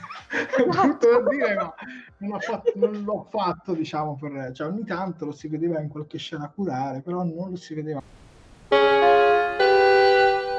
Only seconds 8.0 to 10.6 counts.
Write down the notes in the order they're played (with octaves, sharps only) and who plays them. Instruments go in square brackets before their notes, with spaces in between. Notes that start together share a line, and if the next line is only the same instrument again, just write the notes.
[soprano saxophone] C#4 [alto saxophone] G#4
[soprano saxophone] F4
[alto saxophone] G4 [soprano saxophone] B4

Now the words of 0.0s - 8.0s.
Cioè, è brutto da dire, ma non, fatto, non, l'ho fatto, diciamo, per... Cioè, ogni tanto lo si vedeva in qualche scena curare, però non lo si vedeva